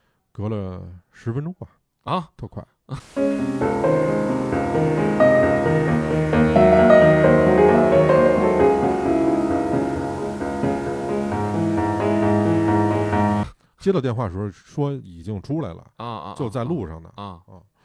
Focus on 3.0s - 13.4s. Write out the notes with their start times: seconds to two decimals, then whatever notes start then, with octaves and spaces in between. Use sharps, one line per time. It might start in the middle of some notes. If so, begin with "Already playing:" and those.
3.16 G#3 C#4
3.39 C3
3.61 C#2 A4
3.84 D#3 C5
4.07 G#3
4.29 C3
4.52 C#2
4.74 D#3
4.97 G#3
5.20 C3 D#5
5.42 C#2
5.66 D#3
5.88 D#2
6.11 D#3
6.33 D#2
6.56 F#3 E5
6.73 E5
6.79 D#2
6.90 D#5
7.01 D#3
7.24 D#2 C5
7.46 F#3
7.58 G#4
7.69 D#2
7.75 E5
7.92 D#3 C#5
8.09 C5
8.14 D#2
8.26 C5
8.38 F#3
8.43 A4
8.60 C#2 G#4
8.82 C#3 F#4
9.05 C#2 E4
9.27 G#3 D#4
9.50 C#2
9.73 C#3
9.96 C#2
10.18 G#3
10.41 C#2
10.63 C#3
10.86 C#2
11.09 G#3
11.31 G#2
11.54 E3
11.77 G#2
12.00 G#3 E4
12.22 G#2
12.45 E3
12.68 G#2
12.90 G#3
13.12 G#2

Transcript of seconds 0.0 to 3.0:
隔了十分钟吧，啊，特快。